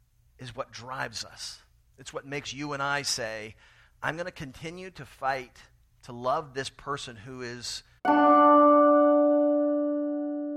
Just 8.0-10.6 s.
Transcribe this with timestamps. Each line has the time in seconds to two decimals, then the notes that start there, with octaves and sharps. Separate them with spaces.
8.05 D4 F#5